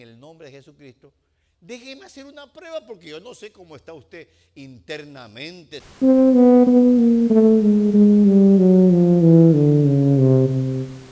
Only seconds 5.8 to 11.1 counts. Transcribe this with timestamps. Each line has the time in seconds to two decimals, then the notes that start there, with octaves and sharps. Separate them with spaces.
6.02 C4
6.34 B3
6.67 B3
6.98 A#3
7.30 A3
7.62 G#3
7.94 G#3
8.25 G3
8.58 F#3
8.90 F3
9.21 E3
9.54 D3
9.86 C#3
10.18 C3
10.49 C3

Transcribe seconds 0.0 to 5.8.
el nombre de Jesucristo, déjeme hacer una prueba porque yo no sé cómo está usted internamente,